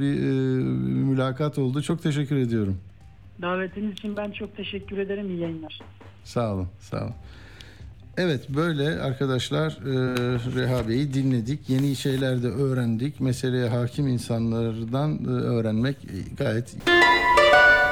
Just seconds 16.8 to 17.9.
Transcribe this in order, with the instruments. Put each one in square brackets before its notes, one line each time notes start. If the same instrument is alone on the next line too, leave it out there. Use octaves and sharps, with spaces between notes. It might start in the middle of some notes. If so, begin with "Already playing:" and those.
[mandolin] F4
B5
D5
F#5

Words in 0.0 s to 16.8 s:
bir e, mülakat oldu. Çok teşekkür ediyorum. Davetiniz için ben çok teşekkür ederim. İyi yayınlar. Sağ olun, sağ olun. Evet böyle arkadaşlar e, Reha Bey'i dinledik. Yeni şeyler de öğrendik. Meseleye hakim insanlardan e, öğrenmek gayet